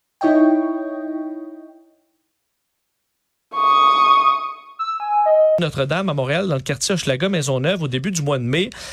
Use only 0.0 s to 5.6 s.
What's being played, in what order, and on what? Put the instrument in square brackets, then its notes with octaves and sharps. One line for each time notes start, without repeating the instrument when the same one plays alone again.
[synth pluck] D#4 E4 C#5 D#5 G5
[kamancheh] C#6 D#6
[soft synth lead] E6
G#5
D#5